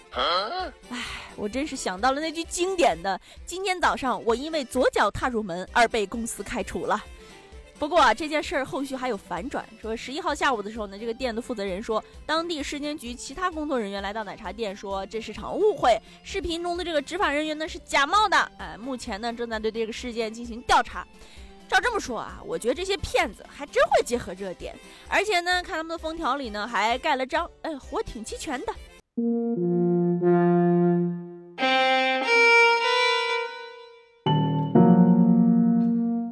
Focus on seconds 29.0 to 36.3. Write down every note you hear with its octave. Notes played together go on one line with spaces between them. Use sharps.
A#3
F3
F3
C4
A#4
A#4 B4
D#1 A5 F#7
F3 F#3 A#3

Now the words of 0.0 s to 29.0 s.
哎，我真是想到了那句经典的：今天早上我因为左脚踏入门而被公司开除了。不过啊，这件事儿后续还有反转。说十一号下午的时候呢，这个店的负责人说，当地市监局其他工作人员来到奶茶店，说这是场误会，视频中的这个执法人员呢是假冒的。哎，目前呢正在对这个事件进行调查。照这么说啊，我觉得这些骗子还真会结合热点，而且呢，看他们的封条里呢还盖了章，哎，活挺齐全的。